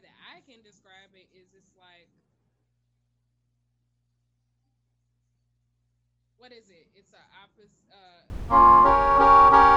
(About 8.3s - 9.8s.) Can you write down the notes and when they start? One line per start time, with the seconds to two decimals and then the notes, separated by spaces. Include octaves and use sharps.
8.50 A#3 C#4 F4
8.84 C#4 G4 A#4 C#5
9.18 C#4 G4 A#4 C#5
9.51 C#4 G4 A#4 C#5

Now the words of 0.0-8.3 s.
that I can describe it is it's like. What is it? It's a opposite uh,